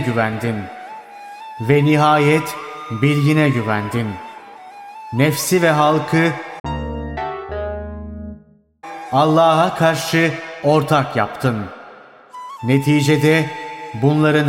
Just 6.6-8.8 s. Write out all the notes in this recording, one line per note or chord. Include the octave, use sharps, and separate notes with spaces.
D2 A#3 A#5
F#4 G4 A4 E5
D#2 G#3